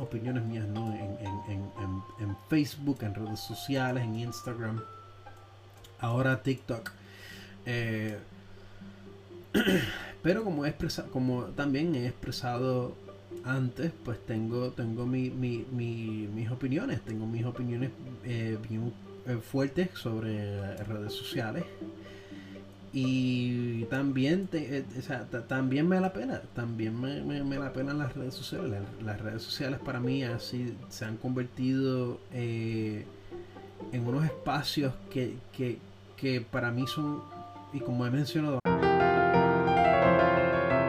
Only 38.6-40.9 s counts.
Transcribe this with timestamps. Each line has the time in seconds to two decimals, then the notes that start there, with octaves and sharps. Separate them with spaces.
38.65 F2 C3 E3 A#4
38.83 G4
39.00 F4
39.17 F4
39.34 F2 C3 E3 A#4
39.67 G5
39.77 F5
39.84 E5
39.93 C#5
40.02 F2 C3 E3 C5
40.19 F4
40.37 C5
40.53 C#5
40.70 C3 E3 E5